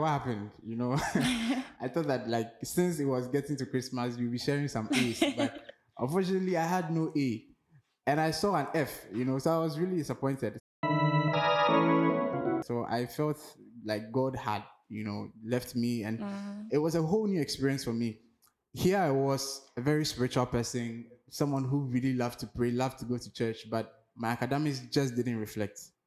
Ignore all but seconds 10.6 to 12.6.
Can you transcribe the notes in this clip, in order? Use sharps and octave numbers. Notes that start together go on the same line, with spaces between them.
D3 D#3 E5 B5
B4 D5 G#5 A#5 D#6 F6
E3 A3 C#4 B4 C#5
B3
C#3 F4
E4 F#4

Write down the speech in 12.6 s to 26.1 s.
So I felt like God had, you know, left me, and mm. it was a whole new experience for me. Here I was, a very spiritual person, someone who really loved to pray, loved to go to church, but my academics just didn't reflect